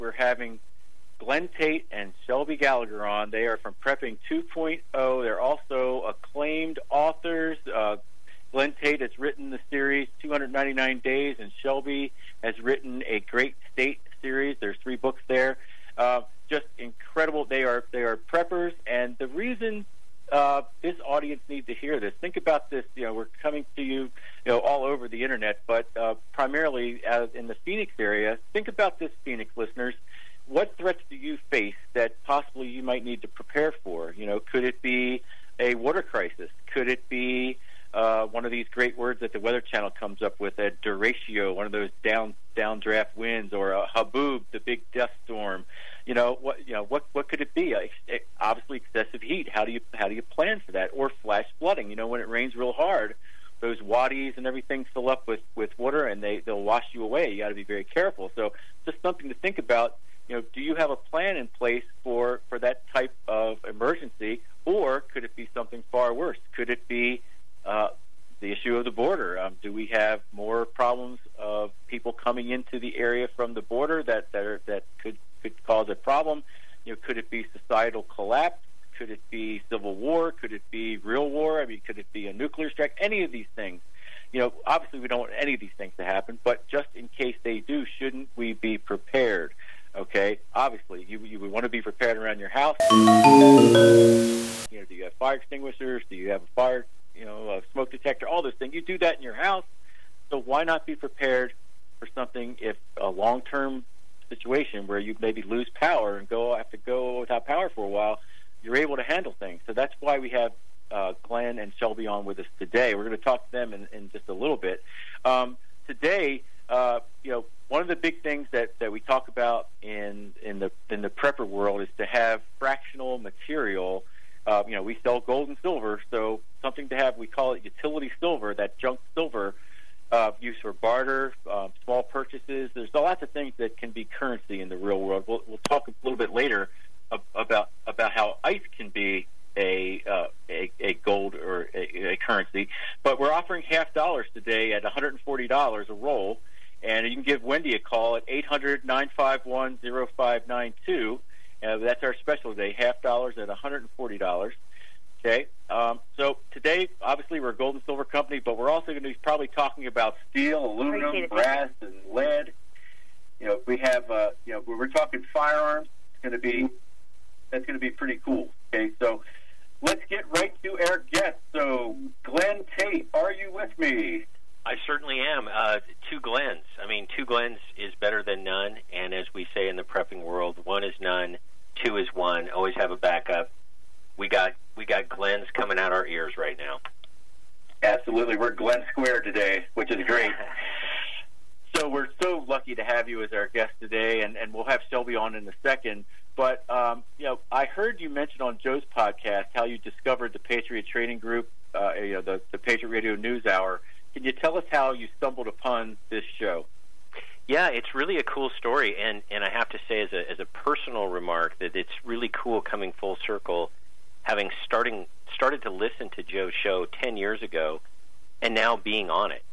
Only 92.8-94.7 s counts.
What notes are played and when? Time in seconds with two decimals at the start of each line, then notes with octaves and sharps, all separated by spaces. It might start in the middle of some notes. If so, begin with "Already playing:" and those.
Already playing: E5
92.90 A2 C#6
93.07 F5
93.24 C#3 A5
93.41 D5
93.58 A#2 A#4
93.75 C#5